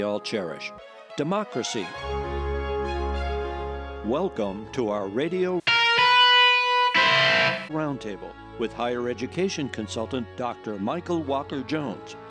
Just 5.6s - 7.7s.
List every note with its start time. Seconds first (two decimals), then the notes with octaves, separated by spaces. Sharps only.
5.69 A#4
5.98 B4
6.95 E4 C5